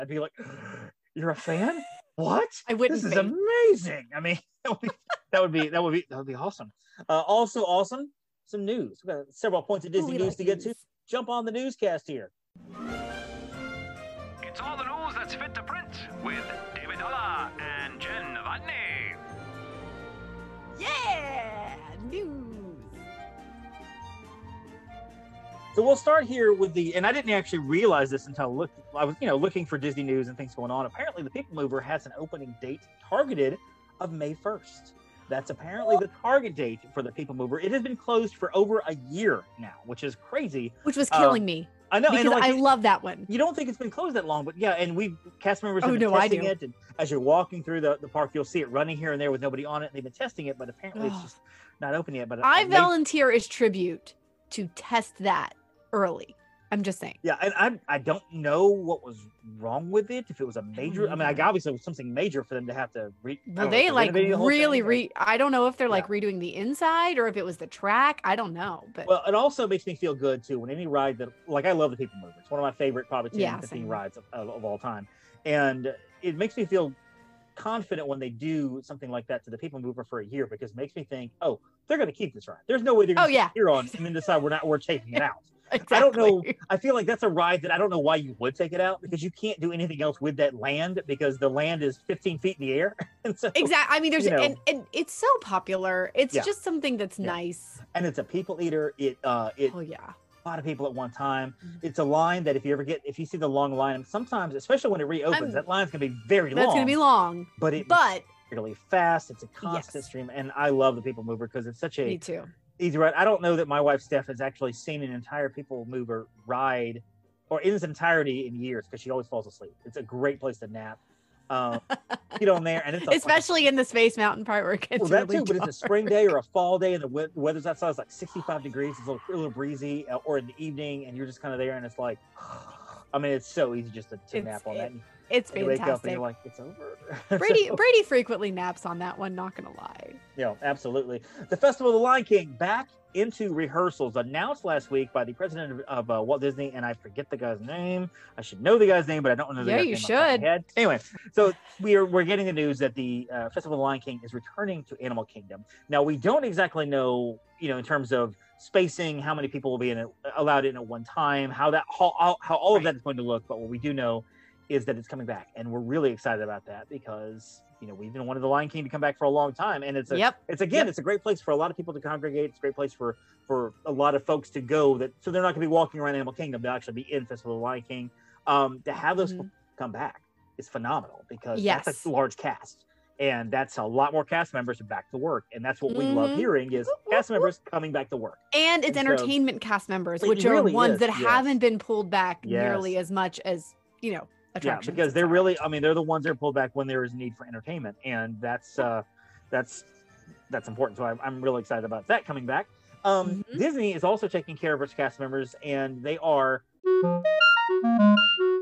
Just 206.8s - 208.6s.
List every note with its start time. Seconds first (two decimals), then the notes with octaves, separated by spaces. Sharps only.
206.86 F#4
207.03 F3
207.25 D#5
207.40 F6
207.57 A#5
207.69 F#4
207.83 A#3
207.99 G#3
208.17 F6
208.39 F#4